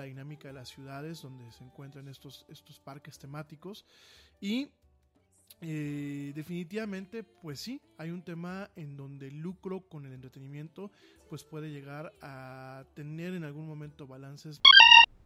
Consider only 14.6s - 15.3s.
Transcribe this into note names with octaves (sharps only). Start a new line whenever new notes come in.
C#6
G6
A#5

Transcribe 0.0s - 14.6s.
la dinámica de las ciudades donde se encuentran estos, estos parques temáticos. Y eh, definitivamente, pues sí, hay un tema en donde el lucro con el entretenimiento pues puede llegar a tener en algún momento balances